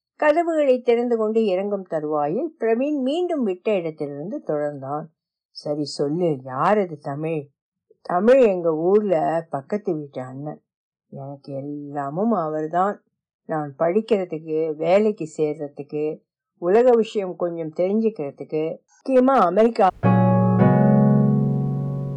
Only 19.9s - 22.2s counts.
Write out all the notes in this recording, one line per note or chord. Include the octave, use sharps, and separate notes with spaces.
A#2 F#3 C#4 G#4
C#3 G#3 B3 F#4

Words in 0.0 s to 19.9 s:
கதவுகளை திறந்து கொண்டு இறங்கும் தருவாயில் பிரவீன் மீண்டும் விட்ட இடத்திலிருந்து தொடர்ந்தான். சரி சொல்லு யார் அது தமிழ்? தமிழ் எங்க ஊர்ல பக்கத்து வீட்டு அண்ணன். எனக்கு எல்லாமும் அவர்தான். நான் படிக்கிறதுக்கு வேலைக்கு சேர்றதுக்கு உலக விஷயம் கொஞ்சம் தெரிஞ்சுக்கிறதுக்கு. முக்கியமா அமெரிக்கா